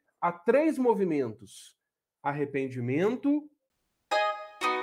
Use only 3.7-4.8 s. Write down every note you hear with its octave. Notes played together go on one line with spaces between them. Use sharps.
G#4 D#5 G#5
B3 D#4 F#4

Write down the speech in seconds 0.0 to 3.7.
a três movimentos: arrependimento,